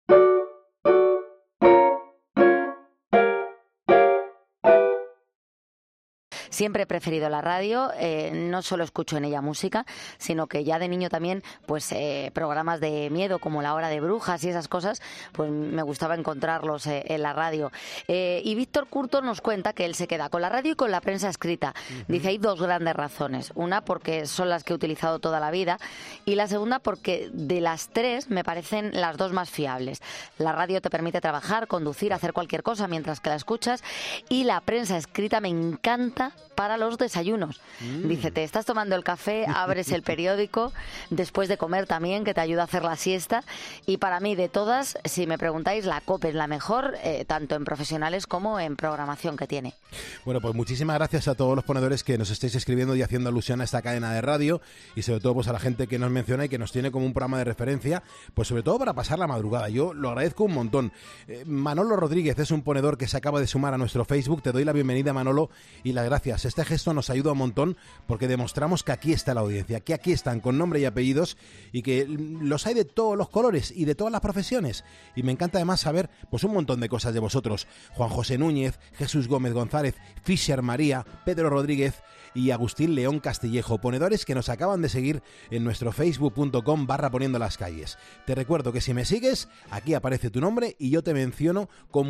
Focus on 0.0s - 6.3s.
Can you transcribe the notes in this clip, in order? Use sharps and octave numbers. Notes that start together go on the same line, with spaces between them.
F#4 A4 D5
F#4 A4 D5
C#4 F4 A#4 C#5
C#4 F4 A#4 C#5
G4 A#4 C#5 F5
G4 A#4 C#5 F5
G4 B4 E5 A5